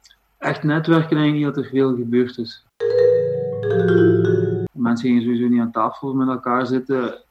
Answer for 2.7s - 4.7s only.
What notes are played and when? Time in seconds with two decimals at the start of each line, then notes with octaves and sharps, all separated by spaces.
2.80 A2 G#4 A#4
2.90 B4
2.98 E3 G#4 A#4
3.17 C#3
3.34 F#3
3.53 A2
3.63 G#4
3.70 F3 G4 A4
3.79 F#4 G#4
3.88 A2 F4 G4
3.98 E4 F#4
4.07 E3
4.25 C#3 F#4 G#4
4.43 F#3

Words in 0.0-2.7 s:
Echt netwerken denk ik niet dat er veel gebeurd is.